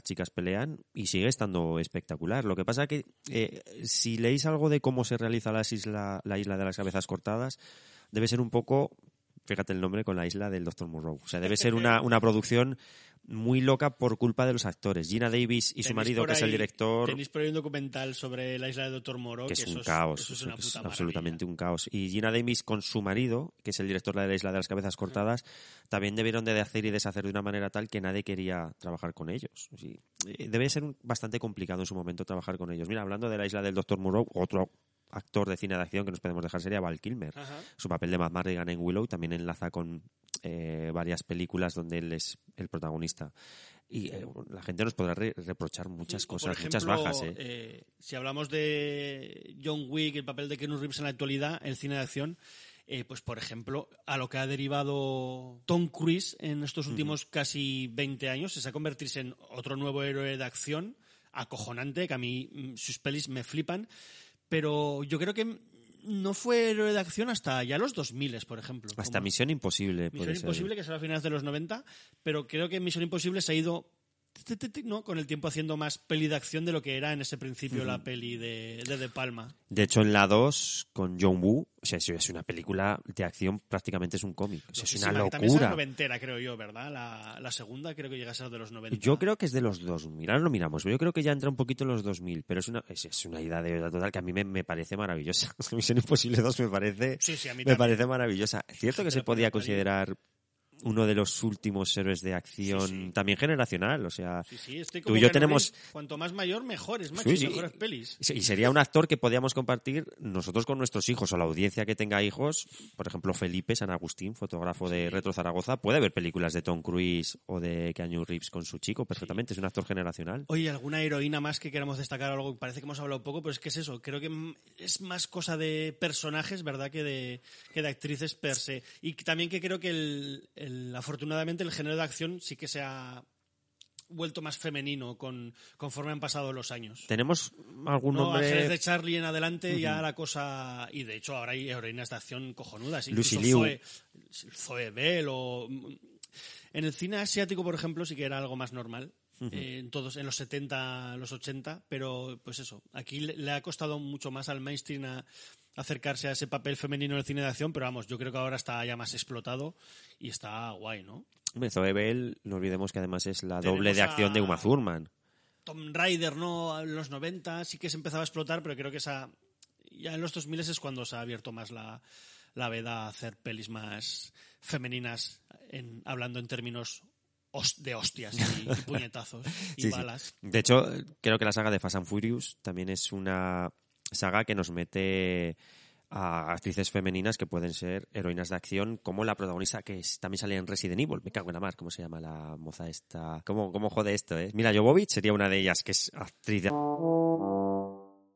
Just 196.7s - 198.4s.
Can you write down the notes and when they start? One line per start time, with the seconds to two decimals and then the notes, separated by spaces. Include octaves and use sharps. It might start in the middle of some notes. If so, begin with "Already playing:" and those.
Already playing: D3
196.98 E3
197.37 G2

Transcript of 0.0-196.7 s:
chicas pelean y sigue estando espectacular. Lo que pasa que eh, si leéis algo de cómo se realiza las isla, la isla de las cabezas cortadas, debe ser un poco, fíjate el nombre, con la isla del Dr. Moreau. O sea, debe ser una, una producción muy loca por culpa de los actores. Gina Davis y su marido, que es el director, Tenéis por ahí un documental sobre la isla de Doctor Moro, que es eso un caos, eso es una es puta maravilla. absolutamente un caos. Y Gina Davis con su marido, que es el director de la Isla de las Cabezas Cortadas, también debieron de hacer y deshacer de una manera tal que nadie quería trabajar con ellos. Sí. Eh, Debe ser un- bastante complicado en su momento trabajar con ellos. Mira, hablando de la Isla del Doctor Moreau, otro actor de cine de acción que nos podemos dejar sería Val Kilmer. Ajá. Su papel de Matt Mardigan en Willow también enlaza con eh, varias películas donde él es el protagonista. Y eh, la gente nos podrá re- reprochar muchas Por cosas, ejemplo, muchas bajas. ¿eh? si hablamos de John Wick, el papel de Keanu Reeves en la actualidad, el cine de acción, eh, pues por ejemplo, a lo que ha derivado Tom Cruise en estos últimos casi 20 años, es a convertirse en otro nuevo héroe de acción, acojonante, que a mí mm, sus pelis me flipan, pero yo creo que no fue héroe de acción hasta ya los 2000, por ejemplo. Hasta Misión Imposible. Misión ser. Imposible, que será a finales de los 90, pero creo que Misión Imposible se ha ido ¿no? con el tiempo haciendo más peli de acción de lo que era en ese principio la peli de, de De Palma. De hecho, en la 2, con John Woo, o sea, es- es una película de acción, prácticamente es un cómic. O sea, es una que También será locura. noventera, creo yo, ¿verdad? La, la segunda creo que llega a ser de los 90. Yo creo que es de los 2000, ahora lo miramos, pero yo creo que ya entra un poquito en los 2000, pero es una, es, es una idea de total que a mí me, me parece maravillosa. Misión Imposible 2 me parece, Sí, sí, a mí me parece maravillosa. Cierto que se la podía considerar uno de los últimos héroes de acción, también generacional, o sea, Sí, sí, estoy tú y yo tenemos... Cuanto más mayor, mejores, macho, Sí, sí. mejores pelis. Y sería un actor que podíamos compartir nosotros con nuestros hijos o la audiencia que tenga hijos. Por ejemplo, Felipe San Agustín, fotógrafo de Retro Zaragoza, puede ver películas de Tom Cruise o de Keanu Reeves con su chico perfectamente. Es un actor generacional. Oye, ¿alguna heroína más que queramos destacar? Algo que parece que hemos hablado poco, pero es que es eso. Creo que es más cosa de personajes, ¿verdad? Que de, que de actrices per se. Y también que creo que el, el- afortunadamente el género de acción sí que se ha vuelto más femenino con, conforme han pasado los años. Tenemos algún No, nombre. Ángeles de Charlie en adelante ya la cosa... Y de hecho ahora hay heroínas de acción cojonudas. Lucy incluso Liu. Zoe, Zoe Bell o... En el cine asiático, por ejemplo, sí que era algo más normal. Eh, en todos, en los 70, los 80, pero pues eso, aquí le, le ha costado mucho más al mainstream a- acercarse a ese papel femenino en el cine de acción, pero vamos, yo creo que ahora está ya más explotado y está guay, ¿no? Hombre, Zoe Bell, no olvidemos que además es la doble de a- acción de Uma Thurman. Tom Rider, ¿no? En los 90 sí que se empezaba a explotar, pero creo que esa ya en los 2000 es cuando se ha abierto más la, la veda a hacer pelis más femeninas, en, hablando en términos de hostias y, y puñetazos y Sí, sí. balas. De hecho, creo que la saga de Fast and Furious también es una saga que nos mete a actrices femeninas que pueden ser heroínas de acción, como la protagonista que es- también sale en Resident Evil. Me cago en la mar, ¿cómo se llama la moza esta? ¿Cómo, cómo jode esto, eh? Mila Jovovich sería una de ellas, que es actriz de